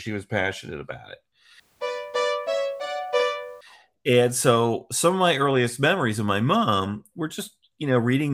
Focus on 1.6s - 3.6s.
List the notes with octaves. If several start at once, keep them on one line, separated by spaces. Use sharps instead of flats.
B4 D5
B4 D5
C#5 E5
D5 F#5
B4 D5